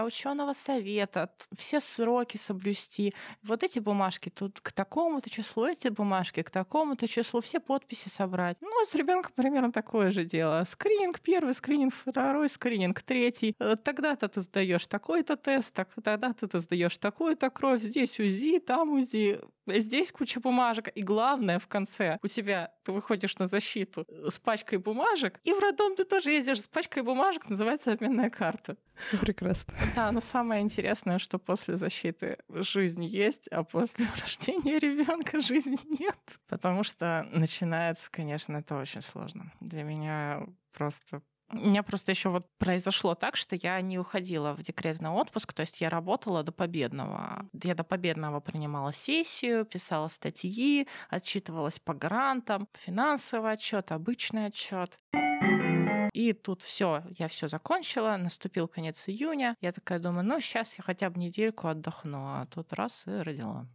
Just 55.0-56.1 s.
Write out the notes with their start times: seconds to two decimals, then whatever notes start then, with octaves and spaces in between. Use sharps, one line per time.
55.14 D4 F#5
55.41 D#3 F#3 G#3 C4 F#4 G4
55.60 E3 G3 C4 F4 A4 B4
55.87 G#3 A4 A#4 C5 D#5 G#5